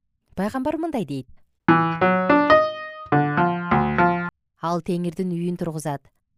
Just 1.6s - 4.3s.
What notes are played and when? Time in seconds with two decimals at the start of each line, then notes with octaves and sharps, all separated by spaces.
1.68 E3
2.01 F#3
2.29 D4
2.50 D#5
3.12 D3
3.37 F3
3.71 D2
3.98 F3